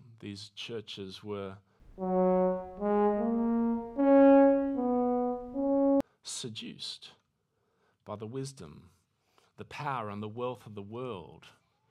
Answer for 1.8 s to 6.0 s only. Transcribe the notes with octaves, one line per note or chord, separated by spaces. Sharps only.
F#3
G#3
A#3
C#4
B3
C#4